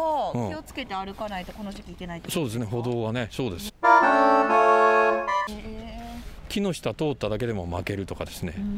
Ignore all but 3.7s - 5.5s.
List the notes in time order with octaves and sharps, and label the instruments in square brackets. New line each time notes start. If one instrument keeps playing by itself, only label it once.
[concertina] E4 F4 A#4 D5 F5
A3 C#4 D4 A4 G5 E6
A3 F4 C#5 G#5
D5 B5 C6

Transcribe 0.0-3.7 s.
は気をつけて歩かないとこの時期いけないそうですね歩道はねそうです。